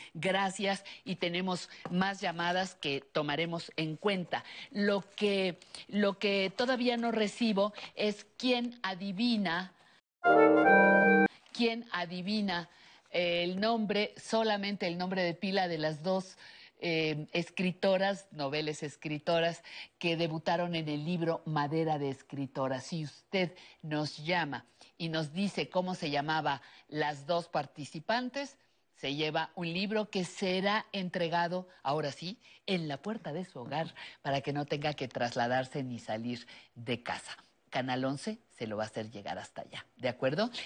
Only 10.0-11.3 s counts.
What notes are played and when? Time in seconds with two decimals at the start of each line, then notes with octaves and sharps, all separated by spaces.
10.24 D#2 D#3 G3 F5
10.34 A4
10.55 F5
10.64 F2 D#3 G3 G5
11.04 D#3 G3